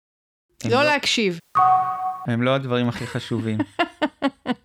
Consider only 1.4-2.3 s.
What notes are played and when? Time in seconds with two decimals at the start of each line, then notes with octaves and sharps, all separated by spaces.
1.55 F#5 C#6 D#6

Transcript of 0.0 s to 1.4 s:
הם לא להקשיב.